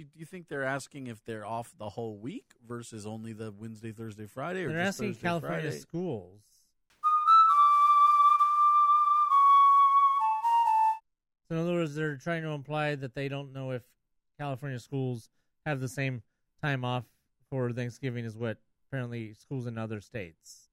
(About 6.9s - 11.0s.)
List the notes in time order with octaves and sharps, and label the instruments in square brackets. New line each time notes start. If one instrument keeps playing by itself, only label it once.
[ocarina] D#6
E6
D6
D6
C#6
A5
A#5
A5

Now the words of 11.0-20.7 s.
So in other words, they're trying to imply that they don't know if California schools have the same time off for Thanksgiving as what apparently schools in other states.